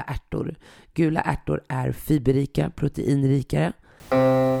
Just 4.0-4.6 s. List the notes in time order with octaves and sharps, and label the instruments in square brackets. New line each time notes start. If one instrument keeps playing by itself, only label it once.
[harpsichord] C3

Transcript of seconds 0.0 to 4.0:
ärtor. Gula ärtor är fiberrika, proteinrikare